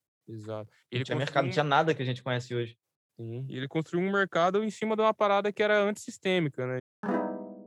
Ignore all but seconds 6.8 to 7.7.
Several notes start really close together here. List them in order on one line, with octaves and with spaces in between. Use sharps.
G#3 G3 B3 E4 D#4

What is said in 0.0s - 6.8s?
Exato. E Não ele tinha construiu mercado, não tinha nada que a gente conhece hoje. Sim, e ele construiu um mercado em cima de uma parada que era antissistêmica, né?